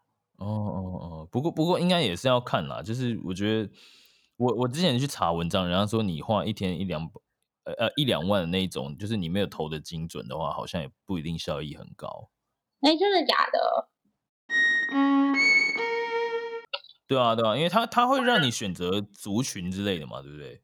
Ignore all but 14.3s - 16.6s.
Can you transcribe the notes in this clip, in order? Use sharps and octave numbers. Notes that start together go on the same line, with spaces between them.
A#6
C#4
C#7
A#4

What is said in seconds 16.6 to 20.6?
对啊，对啊，因为他他会让你选择族群之类的嘛，对不对？